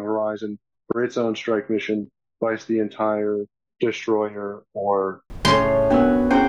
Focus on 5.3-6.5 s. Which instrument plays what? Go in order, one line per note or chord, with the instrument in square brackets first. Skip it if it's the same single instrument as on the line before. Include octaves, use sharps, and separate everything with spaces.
[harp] A2 C#3 C#4 [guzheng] C6
[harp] B3 F#4 [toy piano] D4 A#4
[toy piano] C#4 E4 G#4 [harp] F#4 C5 G5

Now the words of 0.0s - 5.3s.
horizon for its own strike mission, vice the entire destroyer or